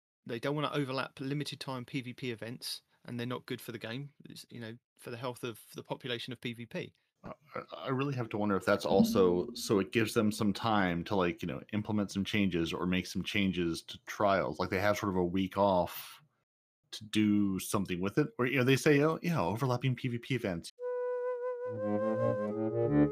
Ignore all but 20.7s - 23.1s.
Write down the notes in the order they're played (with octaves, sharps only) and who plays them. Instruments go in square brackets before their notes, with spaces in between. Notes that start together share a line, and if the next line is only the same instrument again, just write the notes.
[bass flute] B4
[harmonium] A2
[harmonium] G#2 [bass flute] C5
[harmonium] A2
A#2
G2
G#2
[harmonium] A2 [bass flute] G#4
[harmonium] A#2
D2 D3